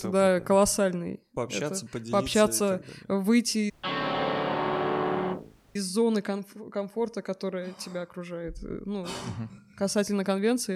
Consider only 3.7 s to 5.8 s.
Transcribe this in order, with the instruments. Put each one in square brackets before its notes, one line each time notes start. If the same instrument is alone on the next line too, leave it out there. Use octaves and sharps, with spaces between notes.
[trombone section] A1 G#2 D3 [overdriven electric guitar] F#3 C4